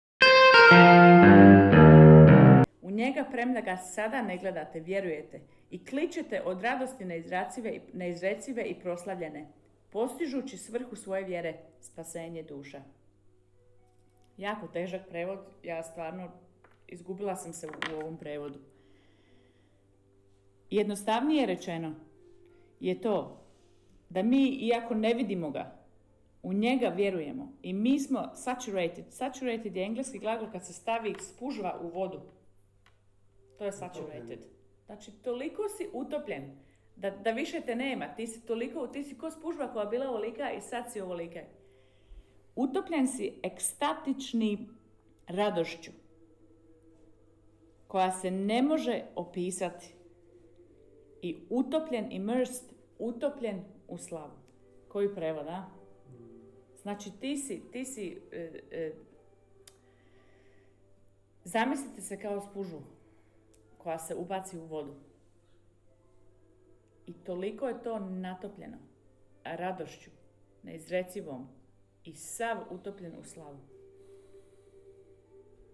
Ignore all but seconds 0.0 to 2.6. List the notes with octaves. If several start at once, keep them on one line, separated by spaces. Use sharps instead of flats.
C5
A#4
F3
G2
D#2
C2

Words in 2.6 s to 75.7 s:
u njega premda ga sada ne gledate, vjerujete i kličete od radosti neizrecive i proslavljene, postižući svrhu svoje vjere, spasenje duša. Jako težak prevod, ja stvarno izgubila sam se u, u ovom prevodu. Jednostavnije rečeno je to da mi, iako ne vidimo ga, u njega vjerujemo i mi smo saturated. Saturated je engleski glagol kad se stavi spužva u vodu. To je saturated. Znači, toliko si utopljen da, da više te nema. Ti si toliko, ti si ko spužva koja bila ovolika i sad si ovolika. Utopljen si ekstatični radošću koja se ne može opisati. I utopljen, immersed, utopljen u slavu. Koji prevod, a? Znači, ti si, ti si e, e, zamislite se kao spužu koja se ubaci u vodu. I toliko je to natopljeno radošću, neizrecivom i sav utopljen u slavu.